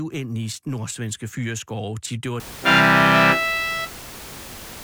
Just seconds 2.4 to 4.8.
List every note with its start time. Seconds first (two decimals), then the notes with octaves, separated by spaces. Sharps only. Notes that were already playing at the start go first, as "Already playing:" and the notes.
2.64 C3 E3 G3 F5
3.13 E5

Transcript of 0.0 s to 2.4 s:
uendelige nordsvenske fyreskove. Det var